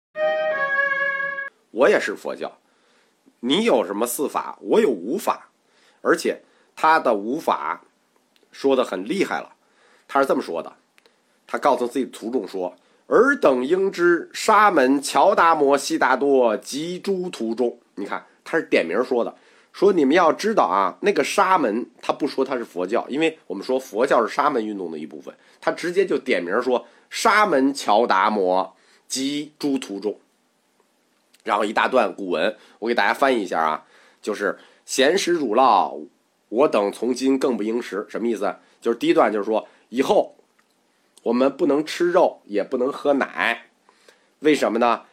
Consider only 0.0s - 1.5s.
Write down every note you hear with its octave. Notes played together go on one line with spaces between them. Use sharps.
D#5 G5
C#5